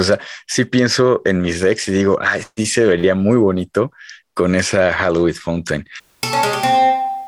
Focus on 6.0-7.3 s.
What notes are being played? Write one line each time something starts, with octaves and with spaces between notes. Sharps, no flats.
A4
C#4
G#3
G4
C4